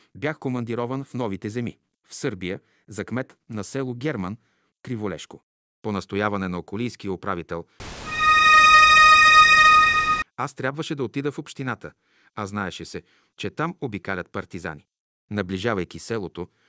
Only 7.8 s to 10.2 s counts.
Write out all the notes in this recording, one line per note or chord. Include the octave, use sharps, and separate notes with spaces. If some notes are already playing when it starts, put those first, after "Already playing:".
D#6 A#6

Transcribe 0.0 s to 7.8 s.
бях командирован в Новите земи, в Сърбия, за кмет на село Герман, Криволешко. По настояване на околийския управител,